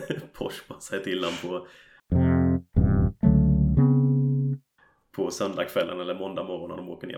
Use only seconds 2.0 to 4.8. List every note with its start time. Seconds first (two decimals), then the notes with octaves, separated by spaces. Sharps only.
2.12 F2 C3
2.76 D#1 E2 G2 C3
3.23 C#2 D3 F#3 A3
3.77 C#3 B3 C4